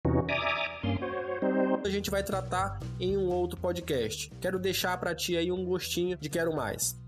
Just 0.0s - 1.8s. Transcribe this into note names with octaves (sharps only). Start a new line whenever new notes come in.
E2 C3 E3 C#4 D#4 F#4
D5 E5 G#5 A#5 D6 D#6
G2 A#3 C#4 C6
F#4 C5 C#5
G3 C4 D#4 C5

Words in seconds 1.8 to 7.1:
a gente vai tratar em um outro podcast. Quero deixar para ti aí um gostinho de quero mais.